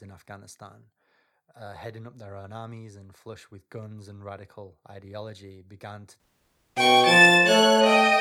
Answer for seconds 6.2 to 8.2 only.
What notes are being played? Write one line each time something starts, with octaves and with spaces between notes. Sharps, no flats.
B2 G5 C#6
F3 A6 E7
A3 C#5 F#6
D#5 G5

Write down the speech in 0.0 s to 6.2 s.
in Afghanistan uh, heading up their own armies and flush with guns and radical ideology, began to